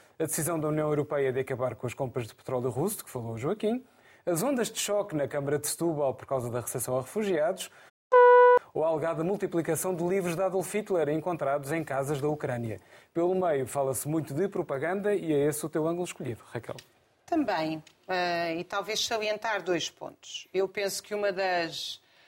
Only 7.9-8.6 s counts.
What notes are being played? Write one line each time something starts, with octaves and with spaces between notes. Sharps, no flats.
B4